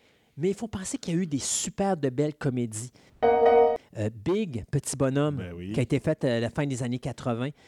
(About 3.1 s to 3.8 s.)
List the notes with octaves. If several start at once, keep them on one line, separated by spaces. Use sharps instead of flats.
A#3 D#5 F#5
A#3 D#5 F#5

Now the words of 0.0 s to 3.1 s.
Mais il faut penser qu'il y a eu des super de belles comédies.